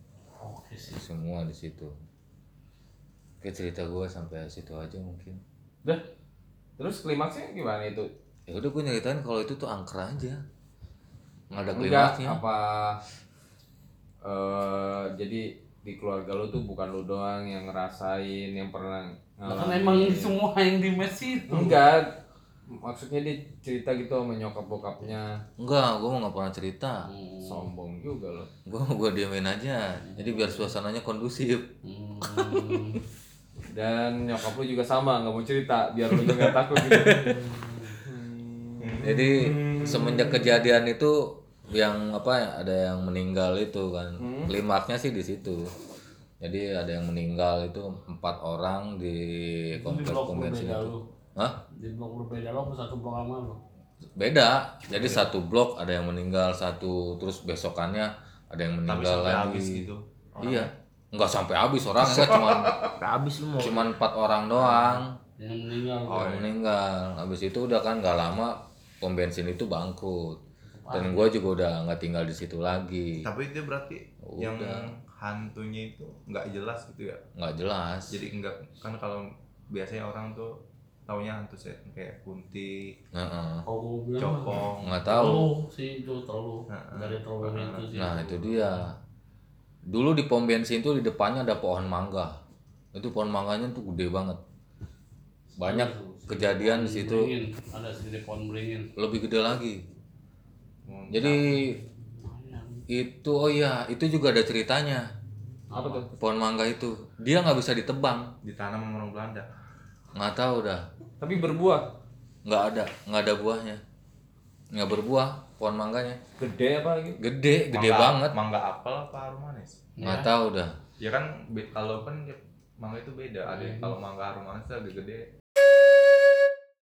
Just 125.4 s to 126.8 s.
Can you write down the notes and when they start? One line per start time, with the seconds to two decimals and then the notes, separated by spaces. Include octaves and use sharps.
125.56 C#5